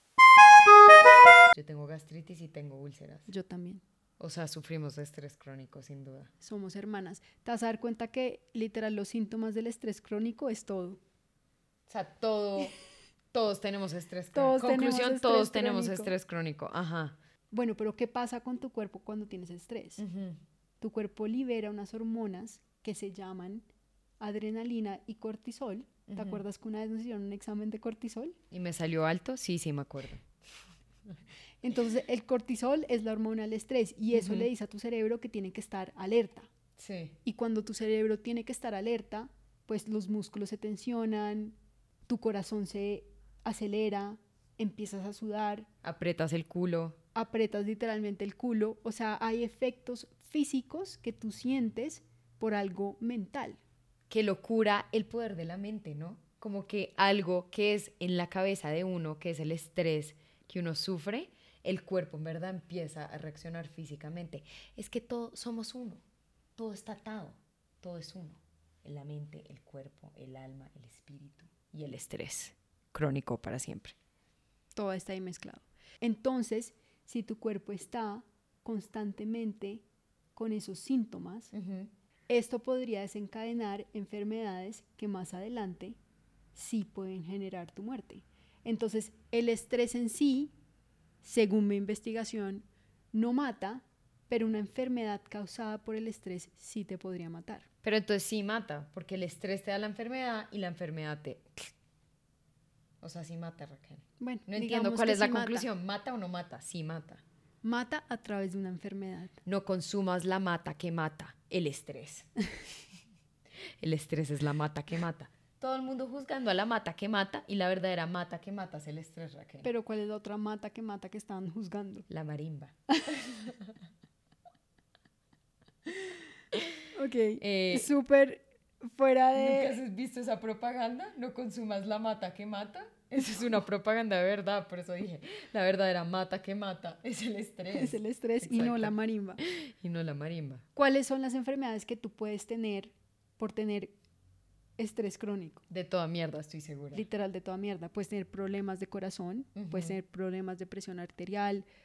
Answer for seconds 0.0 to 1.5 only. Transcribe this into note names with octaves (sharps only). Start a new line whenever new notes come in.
C6
G#5
G#4
D#5
B4
F5